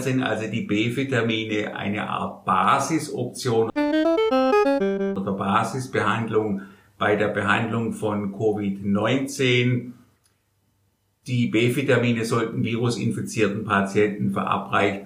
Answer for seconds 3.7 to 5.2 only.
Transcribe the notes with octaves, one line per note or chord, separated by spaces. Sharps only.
D4
D#4
E4
A4
C4
G#4
C#4
G3
G3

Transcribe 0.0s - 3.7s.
sind also die B-Vitamine eine Art Basisoption